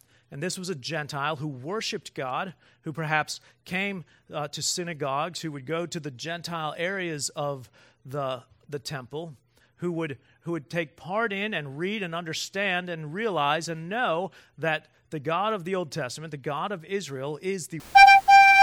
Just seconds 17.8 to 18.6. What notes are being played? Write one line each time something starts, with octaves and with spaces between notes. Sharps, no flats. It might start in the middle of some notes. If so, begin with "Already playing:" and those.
G5
G5
G5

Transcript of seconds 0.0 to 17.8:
And this was a Gentile who worshiped God, who perhaps came uh, to synagogues, who would go to the Gentile areas of the, the temple, who would, who would take part in and read and understand and realize and know that the God of the Old Testament, the God of Israel, is the